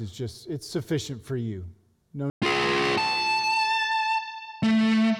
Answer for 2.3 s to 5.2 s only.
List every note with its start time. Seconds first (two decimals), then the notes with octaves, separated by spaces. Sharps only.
2.43 F4 G#4
2.98 A5
4.63 A3